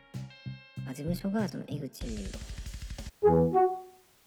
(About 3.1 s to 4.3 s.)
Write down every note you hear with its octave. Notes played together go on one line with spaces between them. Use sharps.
E2 E3 B3 G#4
F#4